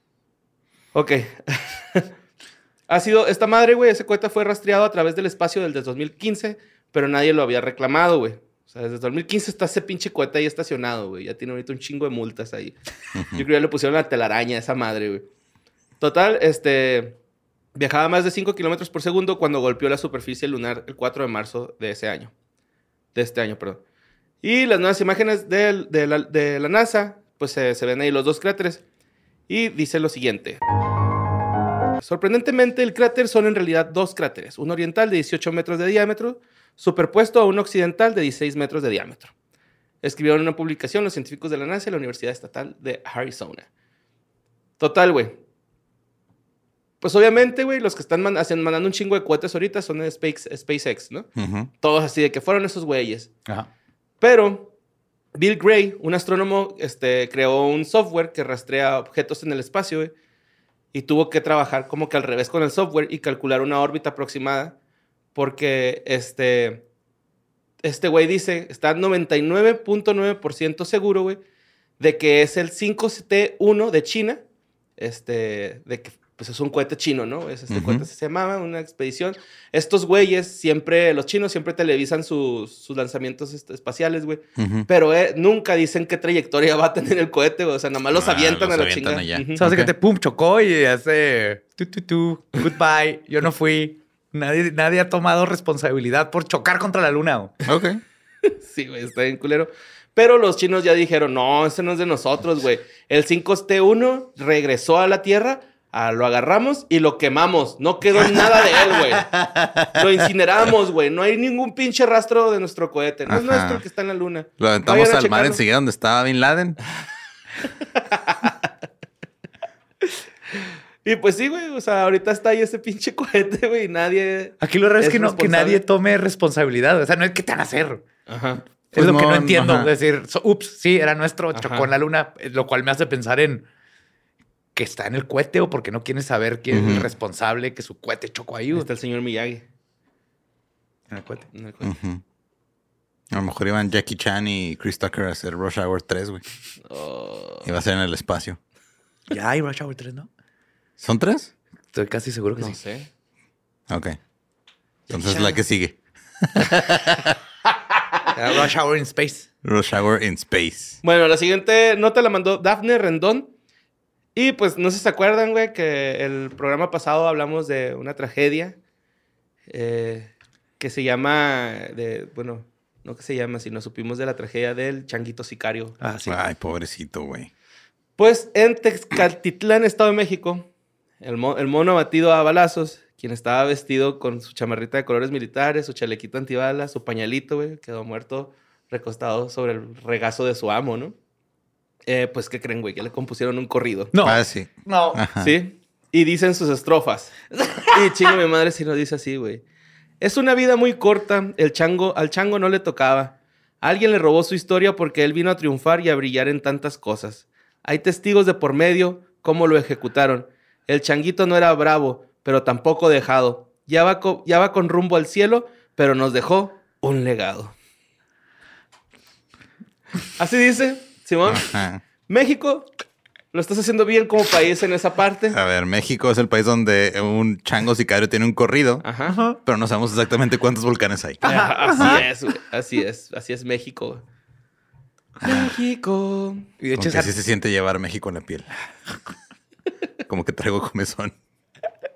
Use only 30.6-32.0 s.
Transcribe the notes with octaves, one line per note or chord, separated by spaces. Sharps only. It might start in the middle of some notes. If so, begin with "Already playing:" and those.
A#5
G#1 G#5
C6
G#1 C#6
C6
G#1 G#5
G#5
G#2 F#5
F5
C4 F#5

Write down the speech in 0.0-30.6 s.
Ok. ha sido, esta madre, güey, ese cohete fue rastreado a través del espacio desde 2015, pero nadie lo había reclamado, güey. O sea, desde 2015 está ese pinche cohete ahí estacionado, güey. Ya tiene ahorita un chingo de multas ahí. Yo creo que ya le pusieron la telaraña a esa madre, güey. Total, este... Viajaba más de 5 kilómetros por segundo cuando golpeó la superficie lunar el 4 de marzo de ese año. De este año, perdón. Y las nuevas imágenes del- de, la, de la NASA, pues se, se ven ahí los dos cráteres. Y dice lo siguiente.